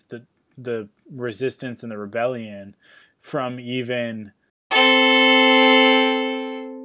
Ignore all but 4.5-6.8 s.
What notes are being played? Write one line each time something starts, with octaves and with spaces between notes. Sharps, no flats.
C4 A4